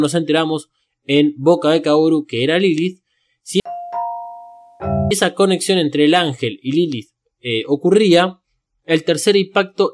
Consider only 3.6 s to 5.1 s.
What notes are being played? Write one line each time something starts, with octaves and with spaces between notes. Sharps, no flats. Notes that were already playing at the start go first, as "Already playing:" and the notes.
F5
F5 A#5 B5
E2 G2 C#3 G3 E5 F5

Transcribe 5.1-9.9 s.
esa conexión entre el ángel y Lilith eh, ocurría, el tercer impacto